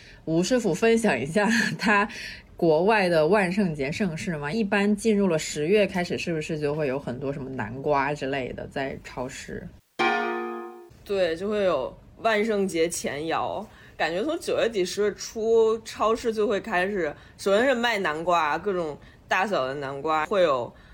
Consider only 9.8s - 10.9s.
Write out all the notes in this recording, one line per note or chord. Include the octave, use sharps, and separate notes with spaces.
A#3 F4 G#4 F#5 G5 A#5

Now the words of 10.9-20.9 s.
对，就会有万圣节前摇。感觉从九月底十月初，超市就会开始，首先是卖南瓜，各种大小的南瓜，会有。